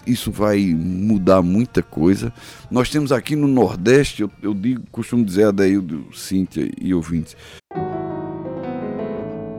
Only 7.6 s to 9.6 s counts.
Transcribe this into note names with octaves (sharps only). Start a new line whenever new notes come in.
G4
G#1 F#2 D#3 F#3 F#4
E4
D#4
C4
C4
B3
G#3
A3
A1 G#2 D#3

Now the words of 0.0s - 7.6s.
Isso vai mudar muita coisa. Nós temos aqui no Nordeste, eu, eu digo, costumo dizer a Daíldo, Cíntia e ouvintes,